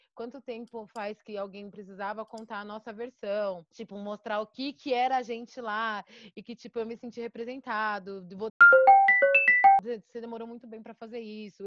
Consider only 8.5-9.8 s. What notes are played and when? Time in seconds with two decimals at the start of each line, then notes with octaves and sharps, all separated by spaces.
8.61 F6
8.72 C5
8.87 G5
9.08 B6
9.22 C#5
9.35 E7
9.48 B6
9.64 G5